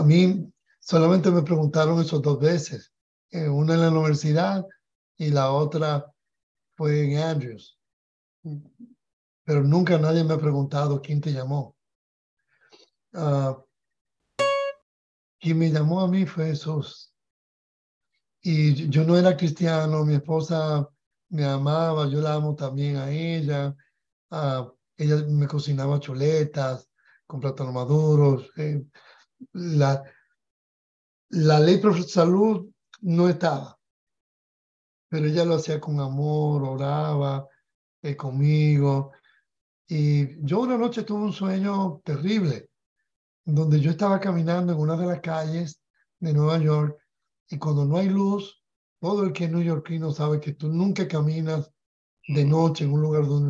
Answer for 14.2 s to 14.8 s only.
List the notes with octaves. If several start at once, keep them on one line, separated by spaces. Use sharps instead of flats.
C#5